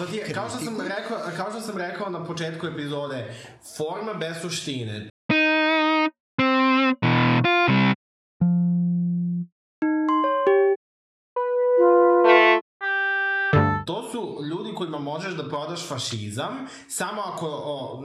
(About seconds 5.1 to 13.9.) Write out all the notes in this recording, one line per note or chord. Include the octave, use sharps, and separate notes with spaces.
D#4
C4
B2 E3
F4
C3 G3
F3
D#4
C6
C#5
G4
B4
F4
A3
G4
D2 G2 D3 A4